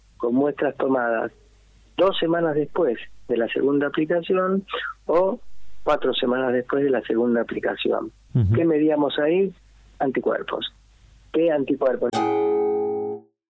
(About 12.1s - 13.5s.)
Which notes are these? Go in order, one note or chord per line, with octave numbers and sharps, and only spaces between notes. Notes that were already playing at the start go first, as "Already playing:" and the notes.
F#2 A2 G#4 F#5 G5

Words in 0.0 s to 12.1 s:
con muestras tomadas dos semanas después de la segunda aplicación o cuatro semanas después de la segunda aplicación. ¿Qué medíamos ahí? Anticuerpos. ¿Qué anticuerpos?